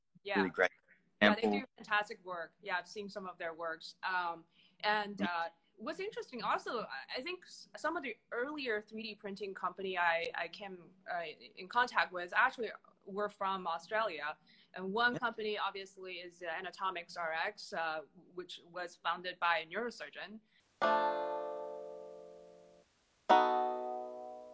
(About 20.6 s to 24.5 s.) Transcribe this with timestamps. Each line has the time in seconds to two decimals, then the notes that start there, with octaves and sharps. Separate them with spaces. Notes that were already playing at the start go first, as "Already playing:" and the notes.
20.82 F3 A3 D4
23.30 B3 D#4 F#4 A4